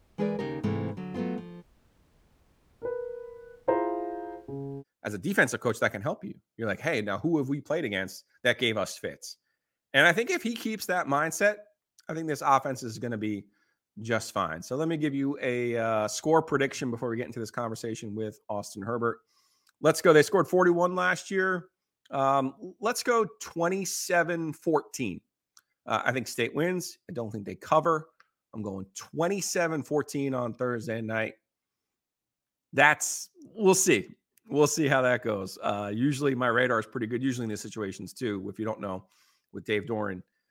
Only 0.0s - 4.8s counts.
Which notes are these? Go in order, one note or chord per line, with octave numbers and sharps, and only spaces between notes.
E3 G#3 G#4 A#4 B4 D5
D#2 C#3 D#4 G4 A#4
G#2 C3 E3 G#3 A3
D3 F#3
F#3 A3 B3 C4 F4
F3
A#4 B4
E4 F4 G#4 C5 A#5
C#3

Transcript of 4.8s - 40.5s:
as a defensive coach that can help you. You're like, hey, now who have we played against that gave us fits? And I think if he keeps that mindset, I think this offense is going to be just fine. So let me give you a uh, score prediction before we get into this conversation with Austin Herbert. Let's go. They scored 41 last year. Um, let's go 27 14. Uh, I think state wins. I don't think they cover. I'm going 27 14 on Thursday night. That's, we'll see. We'll see how that goes. Uh, usually my radar is pretty good, usually in these situations too. If you don't know, with Dave Doeren,